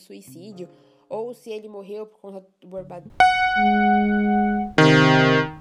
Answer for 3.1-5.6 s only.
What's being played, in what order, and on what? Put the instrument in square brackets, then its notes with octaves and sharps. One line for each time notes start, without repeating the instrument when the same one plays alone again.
[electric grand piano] F#5
[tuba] G#3
[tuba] C3 [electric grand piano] D#3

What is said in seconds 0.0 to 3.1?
suicídio ou se ele morreu por conta do